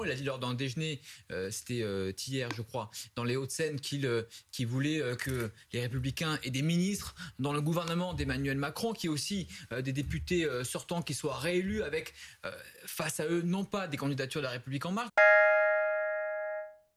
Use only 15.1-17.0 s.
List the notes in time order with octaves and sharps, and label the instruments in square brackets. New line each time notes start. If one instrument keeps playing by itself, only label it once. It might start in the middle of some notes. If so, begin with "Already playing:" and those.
[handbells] D#5 G#5 F6 G#6 A#6 C7